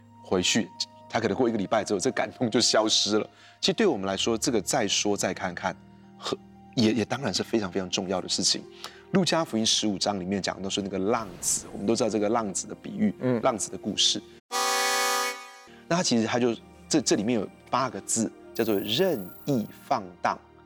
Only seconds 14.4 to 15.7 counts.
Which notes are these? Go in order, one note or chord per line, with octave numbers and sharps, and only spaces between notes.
B3 C#4 G4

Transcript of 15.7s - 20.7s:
那他其实他就这这里面有八个字，叫做任意放荡、